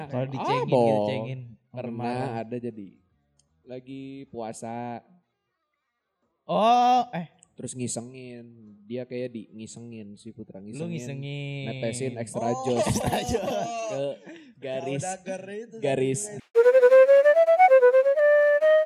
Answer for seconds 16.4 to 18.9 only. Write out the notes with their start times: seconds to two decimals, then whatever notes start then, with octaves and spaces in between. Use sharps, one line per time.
16.55 A#4
16.64 B4
16.73 C5
16.81 B4
16.90 C5
17.07 C#5
17.24 D5
17.35 E5
17.47 E5
17.58 F#5
17.69 C5
17.81 B4
17.92 C5
18.04 C#5
18.16 D#5
18.19 D5
18.61 D#5